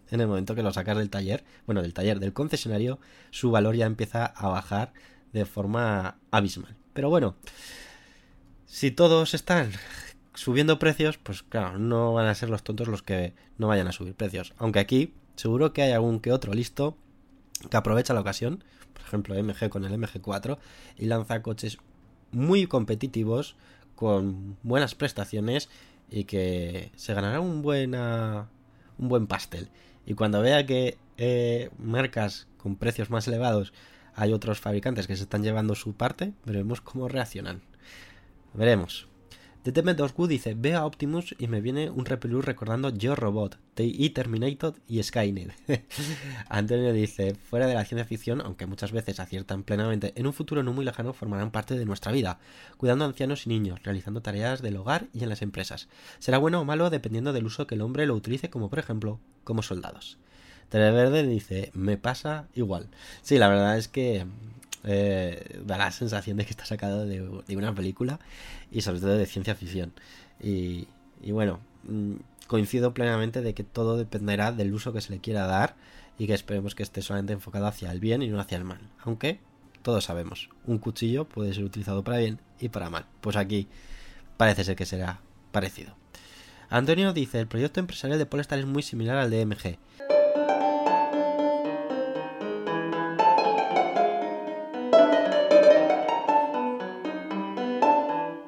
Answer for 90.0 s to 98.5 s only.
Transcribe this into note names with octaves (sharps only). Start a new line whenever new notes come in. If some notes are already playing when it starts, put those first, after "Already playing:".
Already playing: C#4
F3 D5
D4
G5
D4
F#3 A5
D4
D4
D#3
C4
D#3
G#3
E3
E3
F3 A5
G#5
A3
G5
F3
F#5
G#3 F5
D#4
D#4
B3
E5
D4
D#5
F#3
D5
D#4 D5
D5
D#5
D#3
F#5
D#3
A#5
D4 A5
B3
F#3
D#4
G3
B3
D4 A5
E3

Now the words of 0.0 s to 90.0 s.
en el momento que lo sacas del taller, bueno, del taller, del concesionario, su valor ya empieza a bajar de forma abismal. Pero bueno, si todos están subiendo precios, pues claro, no van a ser los tontos los que no vayan a subir precios. Aunque aquí seguro que hay algún que otro listo que aprovecha la ocasión, por ejemplo MG con el MG4, y lanza coches muy competitivos, con buenas prestaciones y que se ganará un, buena, un buen pastel. Y cuando vea que eh, marcas con precios más elevados hay otros fabricantes que se están llevando su parte, veremos cómo reaccionan. Veremos. DTM2Q dice, veo a Optimus y me viene un repelús recordando Yo Robot, y Terminator y Skynet. Antonio dice, fuera de la ciencia ficción, aunque muchas veces aciertan plenamente, en un futuro no muy lejano formarán parte de nuestra vida, cuidando ancianos y niños, realizando tareas del hogar y en las empresas. Será bueno o malo dependiendo del uso que el hombre lo utilice, como por ejemplo, como soldados. Televerde dice, me pasa igual. Sí, la verdad es que eh, da la sensación de que está sacado de, una película y sobre todo de ciencia ficción. Y, y bueno, mm, coincido plenamente de que todo dependerá del uso que se le quiera dar y que esperemos que esté solamente enfocado hacia el bien y no hacia el mal. Aunque todos sabemos, un cuchillo puede ser utilizado para bien y para mal. Pues aquí parece ser que será parecido. Antonio dice, el proyecto empresarial de Polestar es muy similar al de MG.